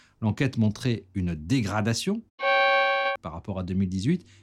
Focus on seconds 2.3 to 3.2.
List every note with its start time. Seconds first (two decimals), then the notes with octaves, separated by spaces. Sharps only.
2.41 C#5 G5